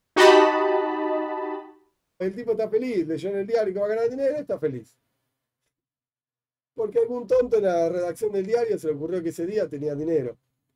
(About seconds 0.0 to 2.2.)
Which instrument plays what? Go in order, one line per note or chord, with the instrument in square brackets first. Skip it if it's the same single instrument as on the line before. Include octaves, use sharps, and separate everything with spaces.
[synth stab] D#4 F#4 G4 D#5 A5 B5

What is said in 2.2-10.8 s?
El tipo está feliz, leyó en el diario que va a ganar dinero, está feliz. Porque algún tonto en la redacción del diario se le ocurrió que ese día tenía dinero.